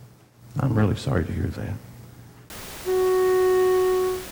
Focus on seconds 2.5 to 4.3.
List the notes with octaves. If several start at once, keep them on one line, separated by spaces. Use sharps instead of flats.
F#4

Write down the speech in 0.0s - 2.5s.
I'm really sorry to hear that.